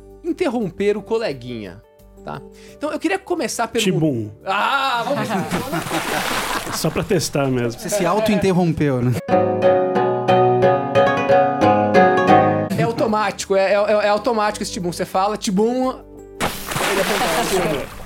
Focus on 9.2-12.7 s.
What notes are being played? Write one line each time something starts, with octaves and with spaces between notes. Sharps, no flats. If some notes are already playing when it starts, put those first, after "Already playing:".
Already playing: C#5
G#2 F#3 B3
C#3 F#3 B3 D#5
B2 G#3 B3
B2 F#3 B3 D#5
C#3 B3
C#3 B3 D#5
C#5
B4
C#3 B3
G#2 G#3 B3
C#3 F#3 B3 G#4
C#5
G#2 D#3 B3 D#5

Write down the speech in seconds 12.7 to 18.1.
É automático, é, é, é automático esse Tibum. Você fala Tibum. Ele, fantástico.